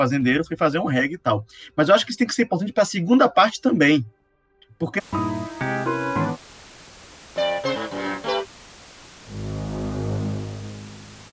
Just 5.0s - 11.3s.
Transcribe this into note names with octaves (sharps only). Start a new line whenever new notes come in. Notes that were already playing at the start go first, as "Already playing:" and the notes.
G2 A#2 D#4 E4 B5 D#6
C3 G#3 G4 C#7
C#4 E4 A#4 B4 C6
G#2 D#3 E3 B3 D4 C#5 C6
F2 D5
C3 C5
G#2
F#2 A#2
A3 G4 B4
G#1 G#2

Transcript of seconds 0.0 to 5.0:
fazendeiro, foi fazer um reggae e tal. Mas eu acho que isso tem que ser importante para a segunda parte também. Porque,